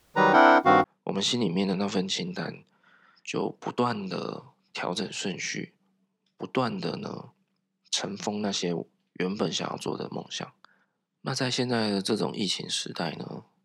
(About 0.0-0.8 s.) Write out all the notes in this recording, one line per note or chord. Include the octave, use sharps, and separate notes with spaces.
D#3 F#3 G3 B4 A#5
C4 D4 E4 A#4 F#5 G5
G2 D#3 C4 F#4 F5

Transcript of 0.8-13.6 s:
我们心里面的那份清单就不断的调整顺序，不断的呢尘封那些原本想要做的梦想。那在现在的这种疫情时代呢，